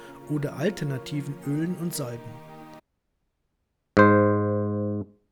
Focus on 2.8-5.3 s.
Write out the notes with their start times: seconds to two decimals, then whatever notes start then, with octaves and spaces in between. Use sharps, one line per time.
3.97 G#2 C5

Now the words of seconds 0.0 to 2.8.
oder alternativen Ölen und Salben.